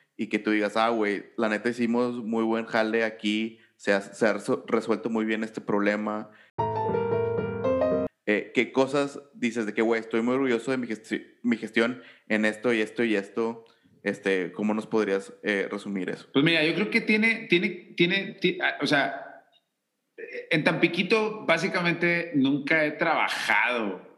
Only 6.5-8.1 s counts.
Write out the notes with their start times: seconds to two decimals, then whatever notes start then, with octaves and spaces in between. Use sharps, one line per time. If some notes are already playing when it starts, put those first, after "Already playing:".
6.58 A2 A#5
6.76 A5
6.85 G3 A#3
6.94 A#4
7.11 A2 A#4
7.38 G3 A#3 A#4
7.64 F2 C5
7.81 D#5
7.91 G3 A#3